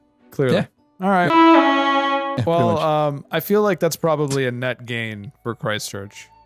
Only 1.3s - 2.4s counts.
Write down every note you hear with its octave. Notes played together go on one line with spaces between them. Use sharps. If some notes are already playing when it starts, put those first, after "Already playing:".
Already playing: E4
C#4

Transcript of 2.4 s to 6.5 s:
Yeah, well, um, I feel like that's probably a net gain for Christchurch,